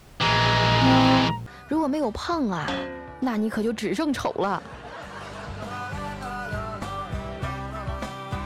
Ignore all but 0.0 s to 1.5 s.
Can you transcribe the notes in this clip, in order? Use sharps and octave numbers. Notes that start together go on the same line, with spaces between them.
A#1 E3 G#3 A#5
C4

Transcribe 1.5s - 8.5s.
如果没有胖啊，那你可就只剩丑了。